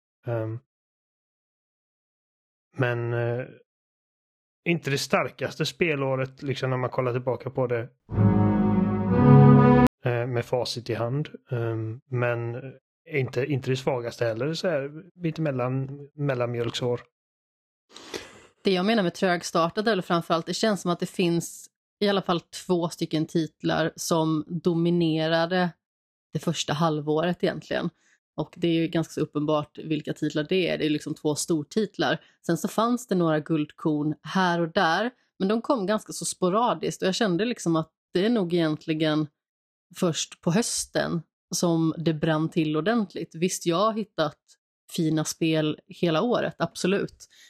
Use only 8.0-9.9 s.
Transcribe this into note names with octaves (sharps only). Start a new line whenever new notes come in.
G#1 G#2 F#3
C#2 C#3 B3
B3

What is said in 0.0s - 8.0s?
Um, men uh, inte det starkaste spelåret liksom när man kollar tillbaka på det